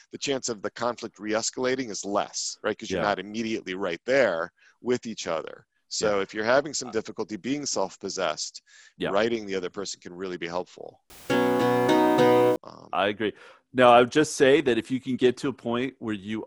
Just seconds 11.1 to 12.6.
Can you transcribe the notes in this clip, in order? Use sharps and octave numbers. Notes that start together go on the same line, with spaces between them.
B2 F#3 B3 C#4
B2 F#3 B3
B2 B3 D#4
B2 B3 D#4